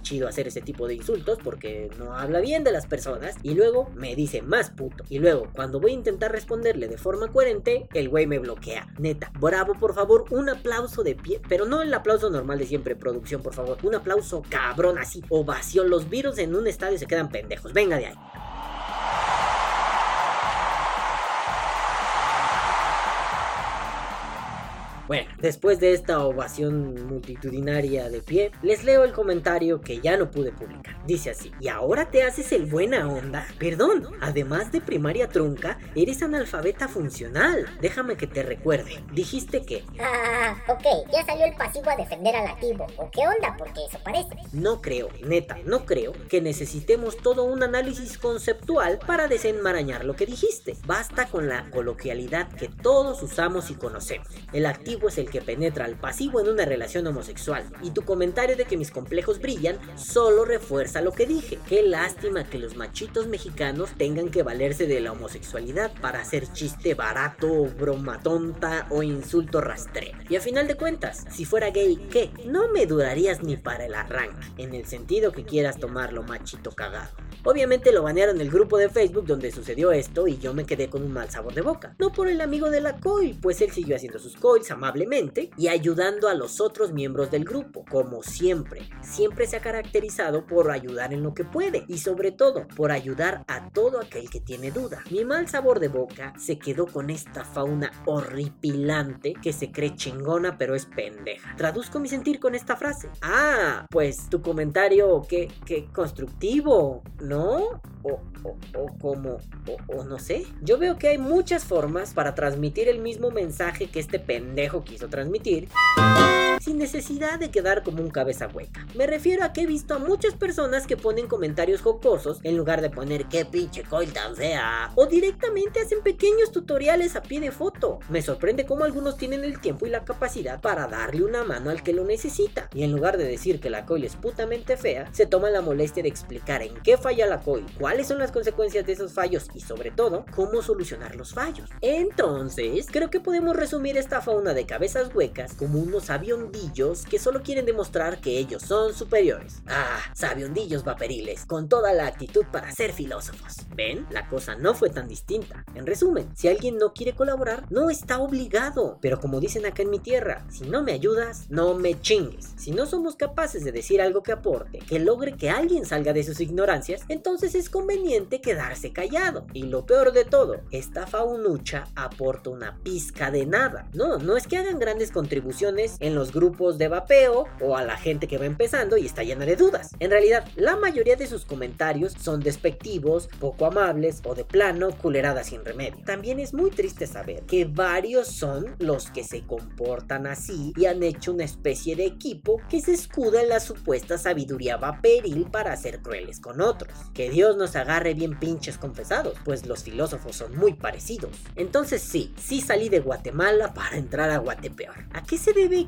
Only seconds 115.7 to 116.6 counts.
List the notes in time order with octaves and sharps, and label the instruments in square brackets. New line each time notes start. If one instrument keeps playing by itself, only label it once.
[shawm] B5 [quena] D#6
[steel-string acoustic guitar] A2 [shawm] C5
[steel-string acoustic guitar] C4 F#4 E5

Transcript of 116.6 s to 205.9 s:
sin necesidad de quedar como un cabeza hueca. Me refiero a que he visto a muchas personas que ponen comentarios jocosos en lugar de poner qué pinche coil tan fea. O directamente hacen pequeños tutoriales a pie de foto. Me sorprende cómo algunos tienen el tiempo y la capacidad para darle una mano al que lo necesita. Y en lugar de decir que la coil es putamente fea, se toma la molestia de explicar en qué falla la coil, cuáles son las consecuencias de esos fallos y sobre todo cómo solucionar los fallos. Entonces, creo que podemos resumir esta fauna de cabezas huecas como unos aviondillos que solo quieren demostrar que ellos son superiores. Ah, sabiondillos vaporiles, con toda la actitud para ser filósofos. ¿Ven? La cosa no fue tan distinta. En resumen, si alguien no quiere colaborar, no está obligado. Pero como dicen acá en mi tierra, si no me ayudas, no me chingues. Si no somos capaces de decir algo que aporte, que logre que alguien salga de sus ignorancias, entonces es conveniente quedar quedarse callado. Y lo peor de todo, esta faunucha aporta una pizca de nada. No, no es que hagan grandes contribuciones en los grupos de vapeo o a la gente que va empezando y está llena de dudas. En realidad, la mayoría de sus comentarios son despectivos, poco amables o de plano culeradas sin remedio. También es muy triste saber que varios son los que se comportan así y han hecho una especie de equipo que se escuda en la supuesta sabiduría vaporil para ser crueles con otros. Que Dios nos agarre bien pinches confesados, pues los filósofos son muy parecidos. Entonces sí, sí salí de Guatemala para entrar a Guatepeor. ¿A qué se debe